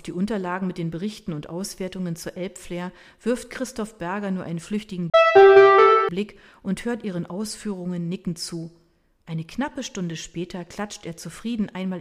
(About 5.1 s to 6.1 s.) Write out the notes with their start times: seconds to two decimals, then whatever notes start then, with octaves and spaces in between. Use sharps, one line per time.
5.14 E5
5.35 G4
5.56 G4
5.78 A4